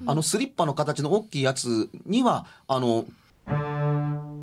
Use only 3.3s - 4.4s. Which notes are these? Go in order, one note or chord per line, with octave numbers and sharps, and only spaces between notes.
D3